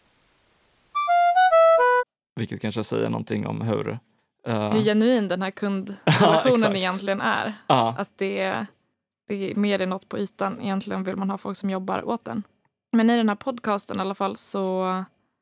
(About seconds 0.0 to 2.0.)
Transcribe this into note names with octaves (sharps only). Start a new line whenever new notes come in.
D6
F5
F#5
E5
B4